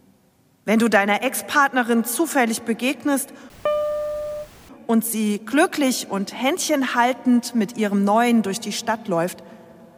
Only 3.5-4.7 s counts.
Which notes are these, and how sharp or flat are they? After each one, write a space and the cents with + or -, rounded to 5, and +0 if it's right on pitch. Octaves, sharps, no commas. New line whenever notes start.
D5 +30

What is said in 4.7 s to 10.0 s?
und sie glücklich und händchenhaltend mit ihrem Neuen durch die Stadt läuft.